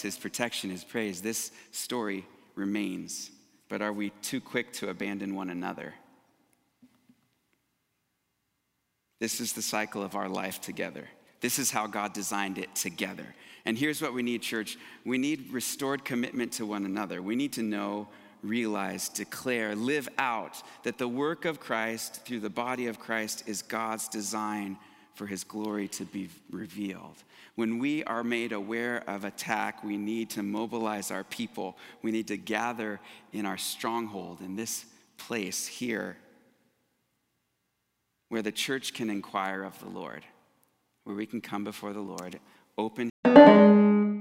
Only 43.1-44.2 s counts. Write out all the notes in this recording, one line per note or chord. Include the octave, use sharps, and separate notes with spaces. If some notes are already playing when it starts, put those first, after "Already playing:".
B3
D4
G#3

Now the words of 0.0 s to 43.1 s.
His protection, His praise, this story remains. But are we too quick to abandon one another? This is the cycle of our life together. This is how God designed it together. And here's what we need, church we need restored commitment to one another. We need to know, realize, declare, live out that the work of Christ through the body of Christ is God's design for his glory to be revealed. When we are made aware of attack, we need to mobilize our people. We need to gather in our stronghold in this place here where the church can inquire of the Lord where we can come before the Lord, open